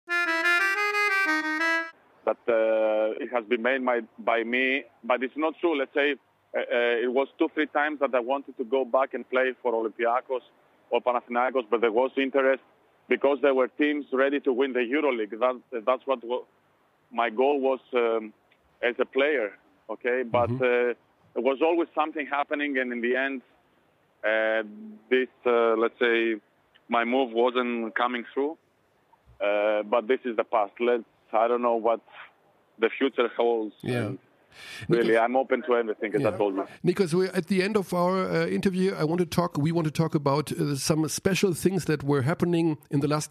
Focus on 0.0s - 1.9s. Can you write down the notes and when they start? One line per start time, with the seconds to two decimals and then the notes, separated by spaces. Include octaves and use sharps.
0.10 F4
0.27 E4
0.44 F4
0.60 G4
0.76 G#4
0.93 G#4
1.09 G4
1.27 D#4
1.43 D#4
1.60 E4